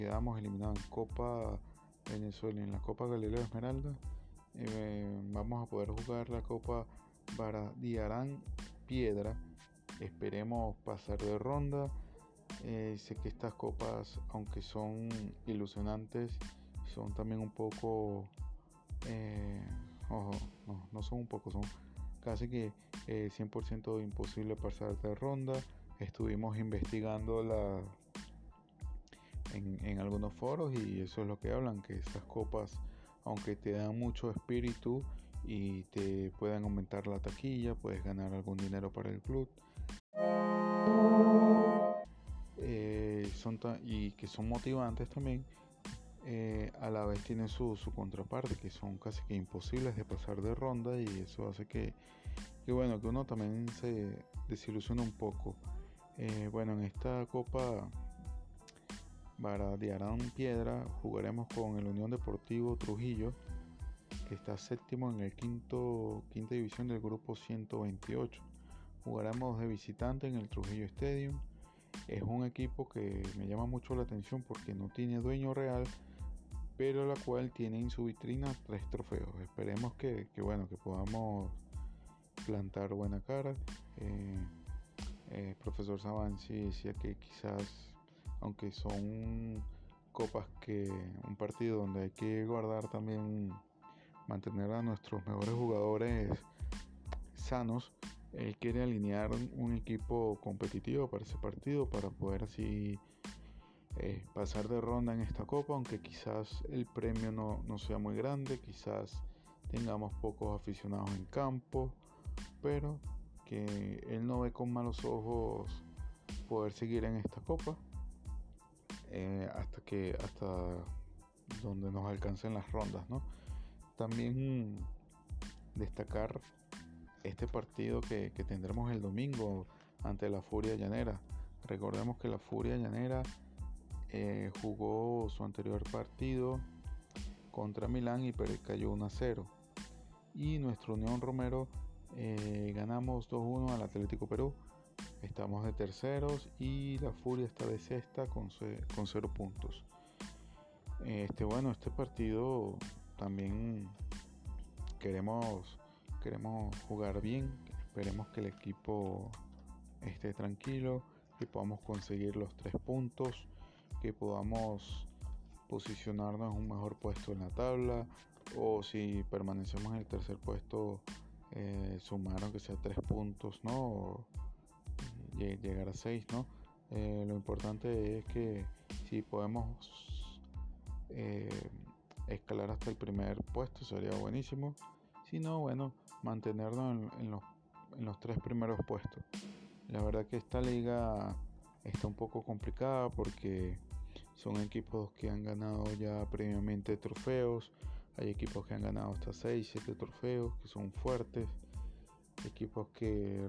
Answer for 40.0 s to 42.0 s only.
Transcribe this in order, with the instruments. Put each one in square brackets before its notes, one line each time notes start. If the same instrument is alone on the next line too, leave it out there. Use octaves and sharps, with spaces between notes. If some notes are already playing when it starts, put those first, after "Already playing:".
[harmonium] F3 G#3 D#5
[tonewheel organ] A3